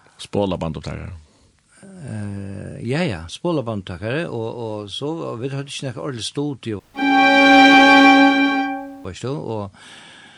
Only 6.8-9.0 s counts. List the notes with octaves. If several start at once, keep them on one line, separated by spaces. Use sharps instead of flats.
C#4 G5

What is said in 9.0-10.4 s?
vet du, og